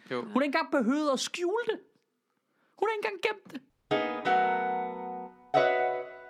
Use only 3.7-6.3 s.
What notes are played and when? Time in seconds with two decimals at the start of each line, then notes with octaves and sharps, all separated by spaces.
3.91 A#3 B3 D#4 G#4
4.25 F#3 A3 B3 F#4 A#4 F#5
5.54 F#4 B4 C#5 D#5 E5 F#5